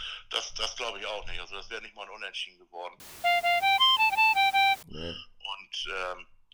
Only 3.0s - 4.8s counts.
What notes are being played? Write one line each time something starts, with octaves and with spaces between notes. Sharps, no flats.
F5
F5
G5
C6
A5
G5
A5
G5
G5